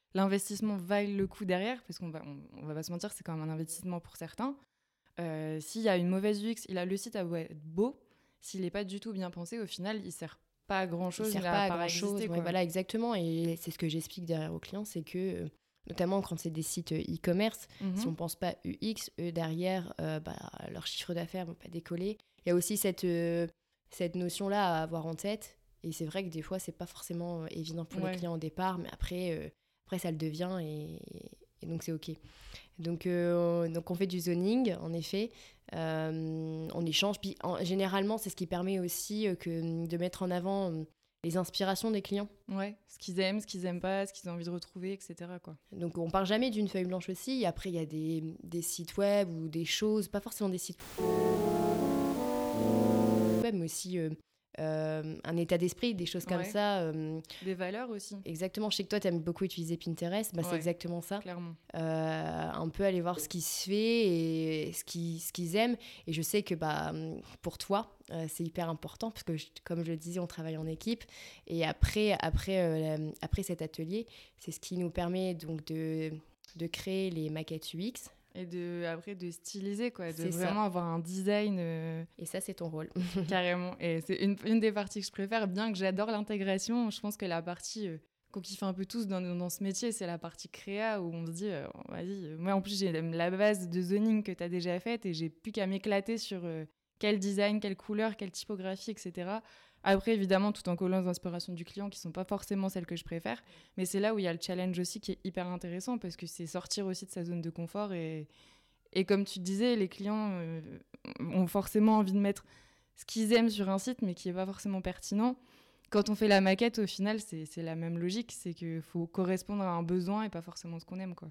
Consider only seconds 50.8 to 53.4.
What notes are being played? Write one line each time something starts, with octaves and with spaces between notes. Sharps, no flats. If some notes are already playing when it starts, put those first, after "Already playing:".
G#2 F3 A3 F#4 A4
F4 G#4
C#4 F4
B3 D4
A2 F3 B3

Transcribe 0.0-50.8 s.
l'investissement vaille le coup derrière, parce qu'on va, on, va pas se mentir, c'est quand même un investissement pour certains. Euh, s'il y a une mauvaise UX, il a le site à être beau, s'il n'est pas du tout bien pensé, au final, il sert pas à grand chose. Il sert pas à grand chose. voilà, exactement. Et c'est ce que j'explique derrière aux clients, c'est que notamment quand c'est des sites euh, e-commerce. Mhm. Si on pense pas UX, eux derrière, euh, bah, leur chiffre d'affaires vont pas décoller. Il y a aussi cette, euh, cette notion-là à avoir en tête. Et c'est vrai que des fois, c'est pas forcément évident pour les clients au départ, mais après, après ça le devient et, donc c'est OK. Donc, donc on fait du zoning, en effet. on échange. Puis généralement, c'est ce qui permet aussi que, de mettre en avant les inspirations des clients. Ouais, ce qu'ils aiment, ce qu'ils aiment pas, ce qu'ils ont envie de retrouver, etc. Quoi. Donc on part jamais d'une feuille blanche aussi. Après, il y a des, des, sites web ou des choses, pas forcément des sites